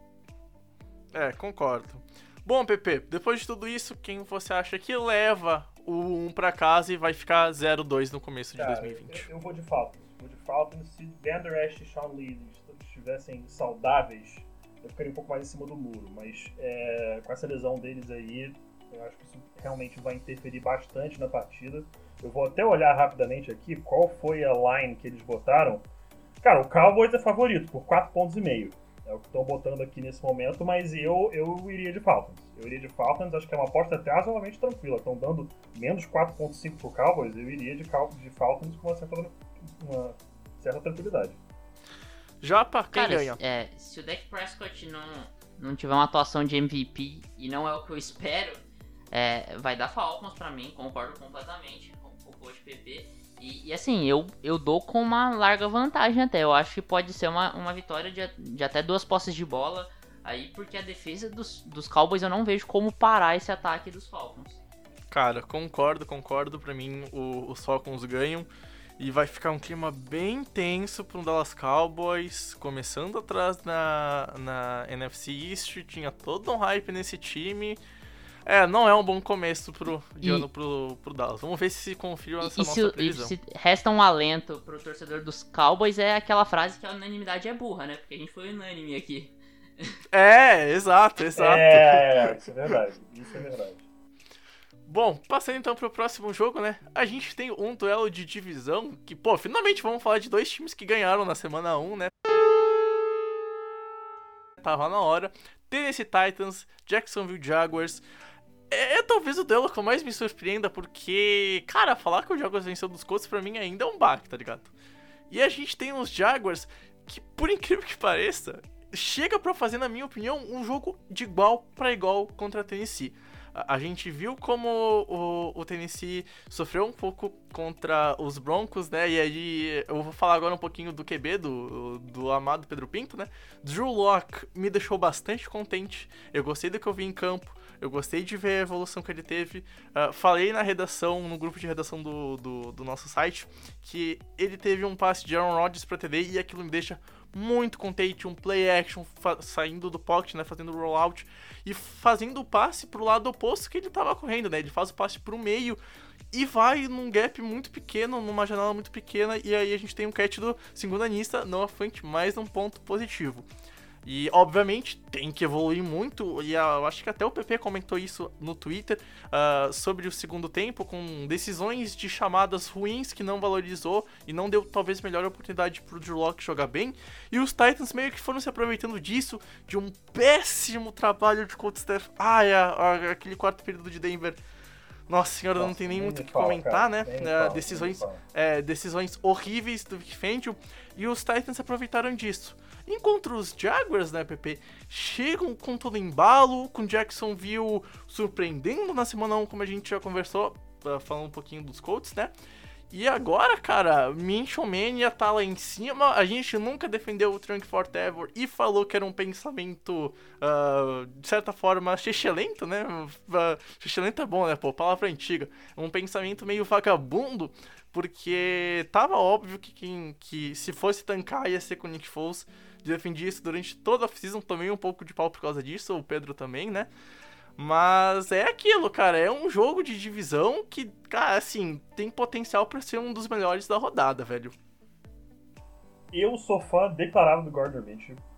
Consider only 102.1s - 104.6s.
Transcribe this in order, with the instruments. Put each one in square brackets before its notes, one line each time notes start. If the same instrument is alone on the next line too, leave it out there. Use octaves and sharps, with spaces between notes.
[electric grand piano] G#4 A4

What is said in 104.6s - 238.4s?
Tava na hora. Tennessee Titans, Jacksonville Jaguars. É, é, talvez o duelo que mais me surpreenda, porque, cara, falar que o Jaguars venceu dos Colts pra mim ainda é um baque, tá ligado? E a gente tem os Jaguars que, por incrível que pareça, chega para fazer, na minha opinião, um jogo de igual para igual contra a Tennessee. A, a gente viu como o, o, Tennessee sofreu um pouco contra os Broncos, né? E aí eu vou falar agora um pouquinho do QB, do, do amado Pedro Pinto, né? Drew Locke me deixou bastante contente. Eu gostei do que eu vi em campo. Eu gostei de ver a evolução que ele teve. Uh, falei na redação, no grupo de redação do, do, do, nosso site, que ele teve um passe de Aaron Rodgers pra TD e aquilo me deixa muito contente. Um play action saindo do pocket, né? Fazendo rollout e fazendo o passe pro lado oposto que ele tava correndo, né? Ele faz o passe pro meio e vai num gap muito pequeno, numa janela muito pequena, e aí a gente tem um catch do segundo anista, Noah Fant, mais um ponto positivo. E, obviamente, tem que evoluir muito, e eu acho que até o PP comentou isso no Twitter, uh, sobre o segundo tempo, com decisões de chamadas ruins que não valorizou e não deu talvez melhor oportunidade pro Drew Locke jogar bem. E os Titans meio que foram se aproveitando disso, de um péssimo trabalho de coach staff. Ah, é, aquele quarto período de Denver. Nossa senhora, Nossa, não tem nem muito o que comentar, né? Uh, decisões, é, decisões horríveis do Vic Fangio. E os Titans aproveitaram disso. Enquanto os Jaguars, né, PP, chegam com todo embalo, com Jacksonville surpreendendo na semana 1, como a gente já conversou, uh, falando um pouquinho dos Colts, né? E agora, cara, Minchon Mania tá lá em cima. A gente nunca defendeu o Trunk Forever e falou que era um pensamento, uh, de certa forma, xixelento, né? Uh, é bom, né? Pô, palavra antiga. Um pensamento meio vagabundo, porque tava óbvio que, quem, que se fosse tancar ia ser com o Nick Foles defendi isso durante toda a season, tomei um pouco de pau por causa disso, o Pedro também, né? Mas é aquilo, cara, é um jogo de divisão que, cara, assim, tem potencial para ser um dos melhores da rodada, velho. Eu sou fã declarado do Gardner Minshew.